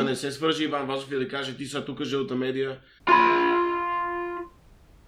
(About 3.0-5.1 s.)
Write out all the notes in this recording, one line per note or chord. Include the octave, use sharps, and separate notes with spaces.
F4 B5